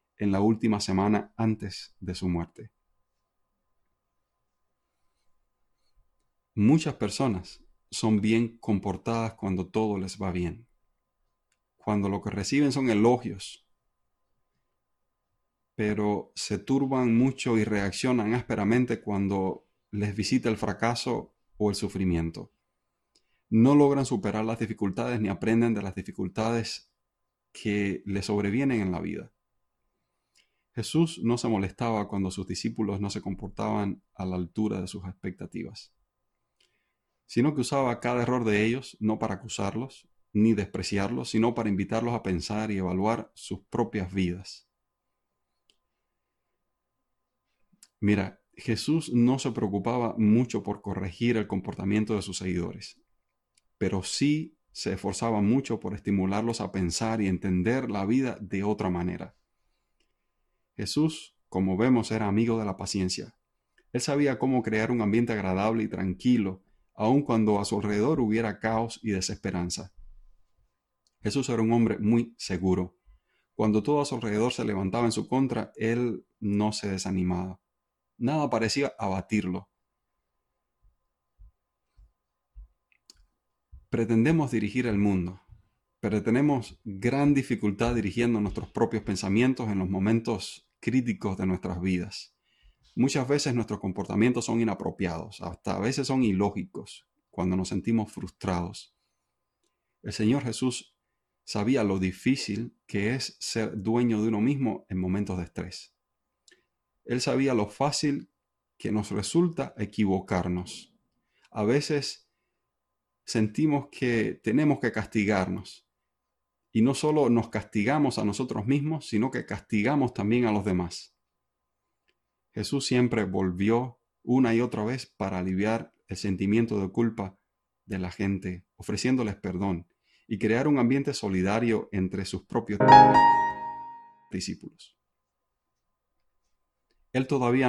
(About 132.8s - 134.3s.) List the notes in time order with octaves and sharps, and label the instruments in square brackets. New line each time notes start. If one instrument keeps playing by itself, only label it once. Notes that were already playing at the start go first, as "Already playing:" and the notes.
Already playing: [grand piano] C3 D#3 G#3
A#5
G#5
A#5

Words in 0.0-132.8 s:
en la última semana antes de su muerte. Muchas personas son bien comportadas cuando todo les va bien, cuando lo que reciben son elogios, pero se turban mucho y reaccionan ásperamente cuando les visita el fracaso o el sufrimiento. No logran superar las dificultades ni aprenden de las dificultades que les sobrevienen en la vida. Jesús no se molestaba cuando sus discípulos no se comportaban a la altura de sus expectativas, sino que usaba cada error de ellos no para acusarlos ni despreciarlos, sino para invitarlos a pensar y evaluar sus propias vidas. Mira, Jesús no se preocupaba mucho por corregir el comportamiento de sus seguidores, pero sí se esforzaba mucho por estimularlos a pensar y entender la vida de otra manera. Jesús, como vemos, era amigo de la paciencia. Él sabía cómo crear un ambiente agradable y tranquilo, aun cuando a su alrededor hubiera caos y desesperanza. Jesús era un hombre muy seguro. Cuando todo a su alrededor se levantaba en su contra, él no se desanimaba. Nada parecía abatirlo. Pretendemos dirigir el mundo, pero tenemos gran dificultad dirigiendo nuestros propios pensamientos en los momentos críticos de nuestras vidas. Muchas veces nuestros comportamientos son inapropiados, hasta a veces son ilógicos, cuando nos sentimos frustrados. El Señor Jesús sabía lo difícil que es ser dueño de uno mismo en momentos de estrés. Él sabía lo fácil que nos resulta equivocarnos. A veces sentimos que tenemos que castigarnos. Y no solo nos castigamos a nosotros mismos, sino que castigamos también a los demás. Jesús siempre volvió una y otra vez para aliviar el sentimiento de culpa de la gente, ofreciéndoles perdón y crear un ambiente solidario entre sus propios